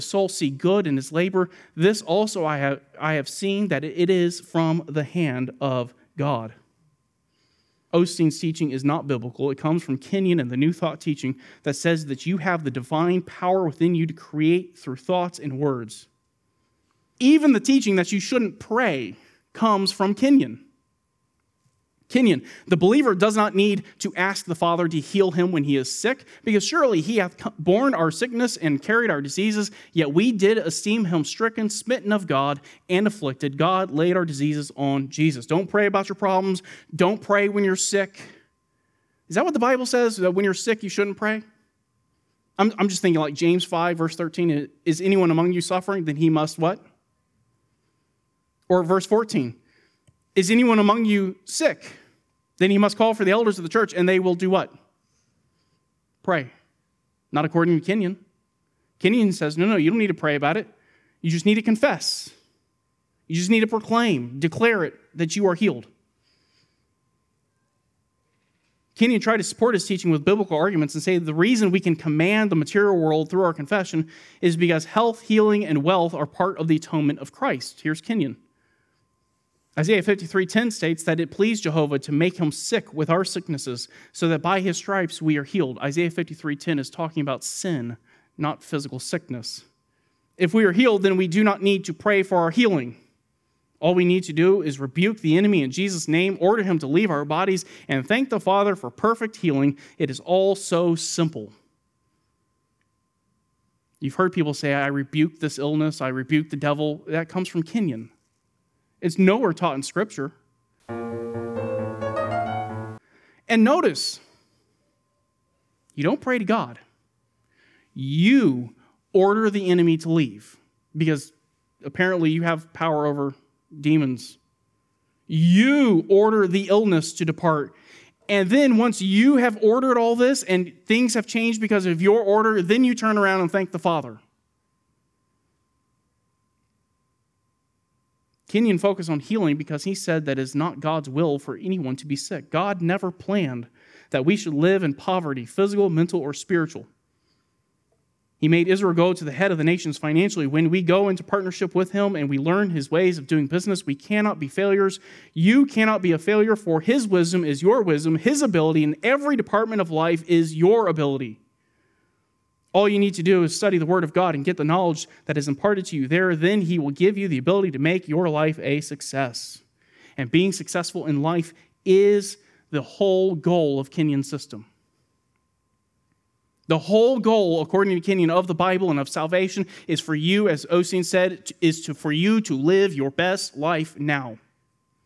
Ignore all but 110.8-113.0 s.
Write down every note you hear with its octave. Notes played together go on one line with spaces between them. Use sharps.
A#2
A#2
A#2
A2 C5
A2
A2 C#5
D#5
A2
F5
A2 F#5
A2